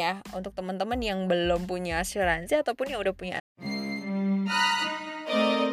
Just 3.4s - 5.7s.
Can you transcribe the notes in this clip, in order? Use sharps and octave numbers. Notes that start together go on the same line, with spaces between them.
C#2 C7
G3
A#5 B5 D#6 F6 F#6 B6
D#4
A3 C4 A#4 D5 D#5